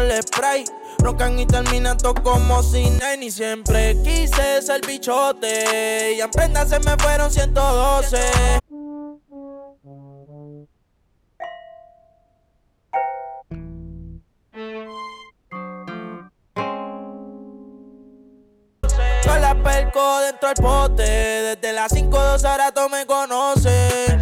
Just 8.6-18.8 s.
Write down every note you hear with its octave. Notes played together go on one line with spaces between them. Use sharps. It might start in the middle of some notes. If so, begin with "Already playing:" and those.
D4
C#4
C#3
D3
E5 F5 C6
B4 C5 E5 G5 A#5
D1 A#1 E3
A3
C6
F#3 D4 C5 C#6 D#6 C7
F3 A3 D6 G6
G#3 C4 C#4